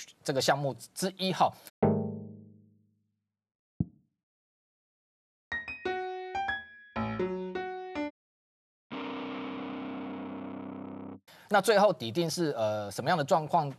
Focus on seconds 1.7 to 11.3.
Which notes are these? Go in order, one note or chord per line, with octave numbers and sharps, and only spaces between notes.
G#2 D#3 G3 A3
A#6
D#7
F#4
G5
G#6
A1
F#3
F#4
D4
G2 C4 D4 A#4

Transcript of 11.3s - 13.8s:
那最后底定是呃什么样的状况？